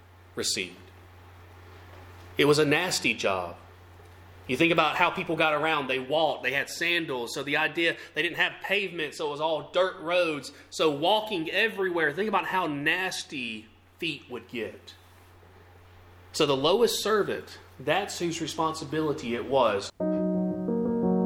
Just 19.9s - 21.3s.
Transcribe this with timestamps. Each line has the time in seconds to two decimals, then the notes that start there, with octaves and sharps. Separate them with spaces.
20.00 F#3 D#4
20.17 F#3
20.34 F#3
20.51 F#3
20.68 A#3
20.85 A#3
21.03 F#3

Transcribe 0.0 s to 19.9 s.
received. It was a nasty job. You think about how people got around. They walked, they had sandals. So the idea, they didn't have pavement, so it was all dirt roads. So walking everywhere, think about how nasty feet would get. So the lowest servant, that's whose responsibility it was